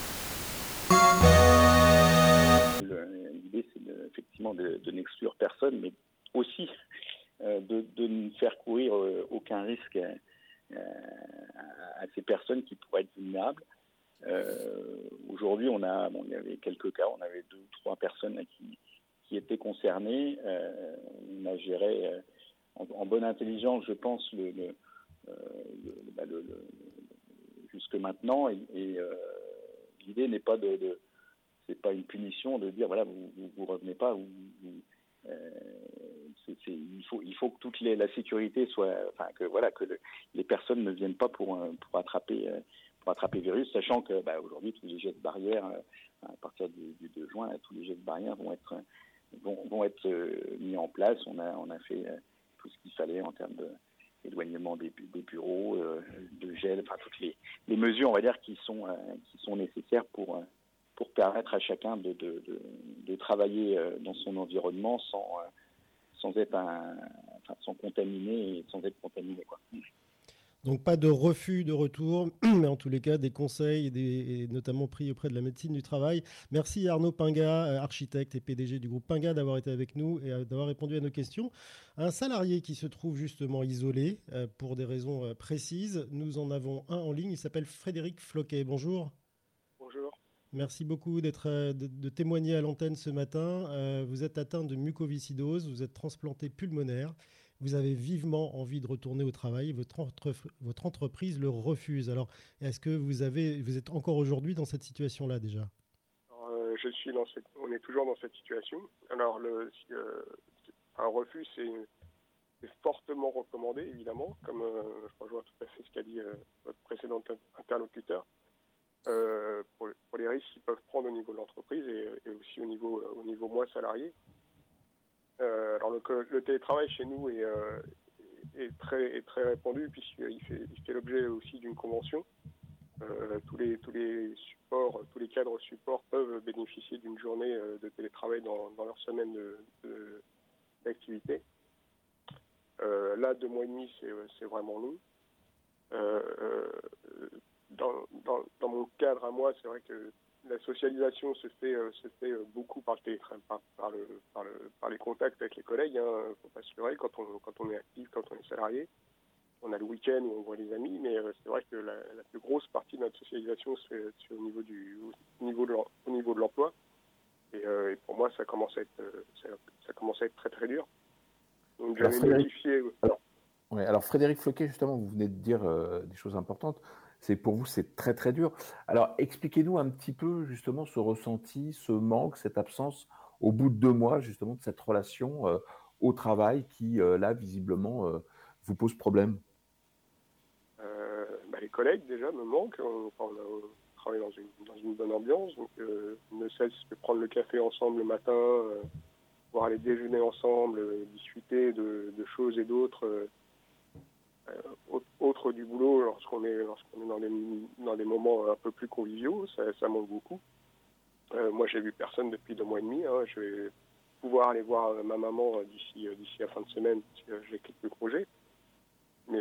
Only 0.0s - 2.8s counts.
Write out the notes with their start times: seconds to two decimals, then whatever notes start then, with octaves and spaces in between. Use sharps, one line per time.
0.90 F#3 F5 C#6
1.21 E2 B3 D#5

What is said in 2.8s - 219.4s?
l'idée, c'est effectivement de, n'exclure personne, mais aussi euh, de, ne faire courir euh, aucun risque euh, à, ces personnes qui pourraient être vulnérables. Euh, Aujourd'hui, on a, bon, il y avait quelques cas, on avait deux ou trois personnes qui, étaient concernées. Euh, on a géré en, en, bonne intelligence, je pense, le, le, le, bah, jusque maintenant. Et, et l'idée n'est pas de, de c'est pas une punition de dire voilà vous vous, revenez pas euh, il faut que toute la sécurité soit enfin que voilà que le, les personnes ne viennent pas pour attraper euh, pour attraper virus sachant que bah, aujourd'hui tous les gestes barrières euh, à partir du, du 2 juin tous les gestes barrières vont être vont, être mis en place on a fait tout ce qu'il fallait en termes de éloignement des, des bureaux, euh, de gel, enfin toutes les, les mesures, on va dire, qui sont euh, qui sont nécessaires pour pour permettre à chacun de, de, de, de travailler euh, dans son environnement sans, euh, sans être un, enfin, sans contaminer et sans être contaminé. Quoi. Donc pas de refus de retour, mais en tous les cas des conseils, et, des, et notamment pris auprès de la médecine du travail. Merci Arnaud Pinga, euh, architecte et PDG du groupe Pinga, d'avoir été avec nous et d'avoir répondu à nos questions. Un salarié qui se trouve justement isolé pour des raisons précises, nous en avons un en ligne, il s'appelle Frédéric Floquet. Bonjour. Merci beaucoup d'être euh, de, de, témoigner à l'antenne ce matin. Euh, vous êtes atteint de mucoviscidose, vous êtes transplanté pulmonaire, vous avez vivement envie de retourner au travail, votre, votre entreprise le refuse. Alors, est-ce que vous, avez, vous êtes encore aujourd'hui dans cette situation-là déjà? Euh, Je suis dans cette, on est toujours dans cette situation. Alors, le, euh, un refus, c'est fortement recommandé, évidemment, comme euh, je rejoins tout à fait ce qu'a dit votre précédent interlocuteur pour, les risques qu'ils peuvent prendre au niveau de l'entreprise et, et, aussi au niveau, au niveau moins salarié. Euh, alors le, le, télétravail chez nous est, euh, est, très, répandu puisqu'il fait, il fait l'objet aussi d'une convention. Euh, tous, les, tous les supports, tous les cadres supports peuvent bénéficier d'une journée de télétravail dans, leur semaine d'activité. De, là, deux mois et demi, c'est vraiment long. Dans, dans, mon cadre à moi, c'est vrai que la socialisation se fait, euh, se fait euh, beaucoup par le télétravail, par, par, le, par, le, par les contacts avec les collègues. Hein, faut pas se leurrer quand on, quand on est actif, quand on est salarié. On a le week-end où on voit les amis, mais euh, c'est vrai que la, la, plus grosse partie de notre socialisation se fait, se fait au niveau du au niveau de au niveau de l'emploi. Et, euh, et, pour moi, ça commence à être ça, ça, commence à être très très dur. Donc j'avais modifié. Alors, ouais, alors Frédéric Floquet, justement, vous venez de dire euh, des choses importantes c'est pour vous c'est très très dur. Alors expliquez-nous un petit peu justement ce ressenti, ce manque, cette absence au bout de deux mois justement de cette relation euh, au travail qui euh, là visiblement euh, vous pose problème. Bah, les collègues déjà me manquent. On, travaille dans une, dans une, bonne ambiance, donc ne cesse de prendre le café ensemble le matin, voir aller déjeuner ensemble, discuter de, choses et d'autres autre du boulot lorsqu'on est lorsqu'on est dans des dans des moments un peu plus conviviaux, ça, manque beaucoup. Euh, moi, j'ai vu personne depuis deux mois et demi. Hein. Je vais pouvoir aller voir ma maman d'ici d'ici la fin de semaine. J'ai quelques congés. Mais,